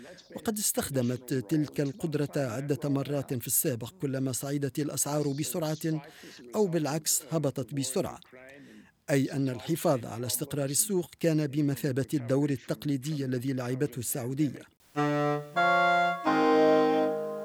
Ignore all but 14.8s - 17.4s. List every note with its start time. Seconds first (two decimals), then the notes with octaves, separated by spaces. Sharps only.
14.97 D3
15.56 F3 C#5 F5
16.25 D#3 G#3 C4 D#4 F4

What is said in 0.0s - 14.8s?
وقد استخدمت تلك القدرة عدة مرات في السابق كلما صعدت الأسعار بسرعة أو بالعكس هبطت بسرعة. أي أن الحفاظ على استقرار السوق كان بمثابة الدور التقليدي الذي لعبته السعودية.